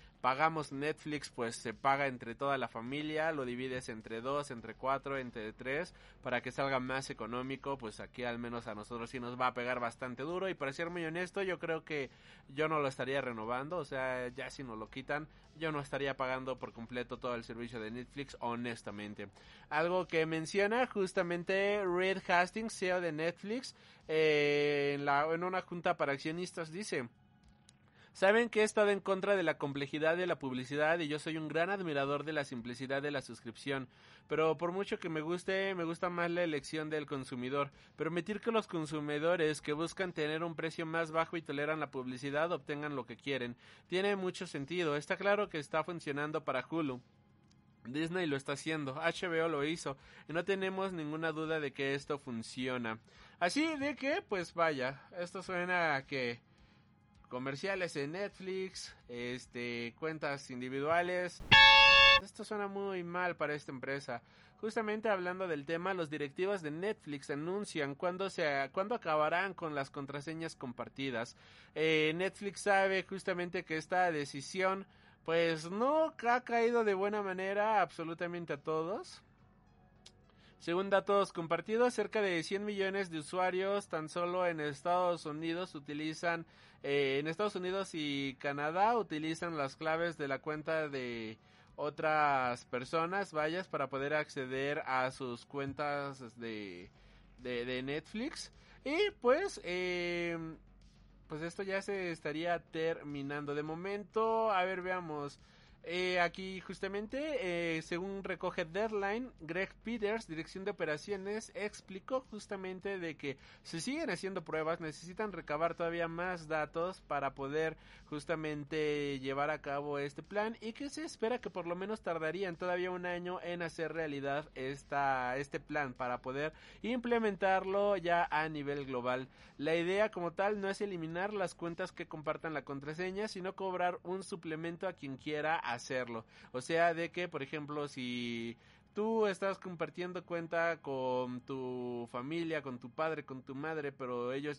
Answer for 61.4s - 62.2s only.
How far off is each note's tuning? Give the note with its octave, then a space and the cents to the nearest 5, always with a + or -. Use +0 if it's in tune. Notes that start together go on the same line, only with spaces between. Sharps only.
C#5 +0 A5 +0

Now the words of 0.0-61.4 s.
pagamos Netflix, pues se paga entre toda la familia, lo divides entre dos, entre cuatro, entre tres, para que salga más económico, pues aquí al menos a nosotros sí nos va a pegar bastante duro y para ser muy honesto, yo creo que yo no lo estaría renovando, o sea, ya si nos lo quitan, yo no estaría pagando por completo todo el servicio de Netflix, honestamente. Algo que menciona justamente Reed Hastings, CEO de Netflix, eh, en, la, en una junta para accionistas, dice, Saben que he estado en contra de la complejidad de la publicidad y yo soy un gran admirador de la simplicidad de la suscripción, pero por mucho que me guste, me gusta más la elección del consumidor. Permitir que los consumidores que buscan tener un precio más bajo y toleran la publicidad obtengan lo que quieren. Tiene mucho sentido. Está claro que está funcionando para Hulu. Disney lo está haciendo, HBO lo hizo, y no tenemos ninguna duda de que esto funciona. Así de que, pues vaya, esto suena a que comerciales en Netflix, este, cuentas individuales.